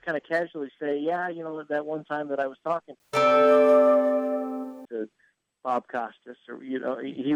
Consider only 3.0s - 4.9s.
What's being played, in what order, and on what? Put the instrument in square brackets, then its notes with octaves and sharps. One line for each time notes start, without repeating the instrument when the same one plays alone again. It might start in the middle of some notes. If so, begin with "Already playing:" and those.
[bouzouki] C4 G4 A4 [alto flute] D5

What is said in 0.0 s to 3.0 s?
kind of casually say, "Yeah, you know, that one time that I was talking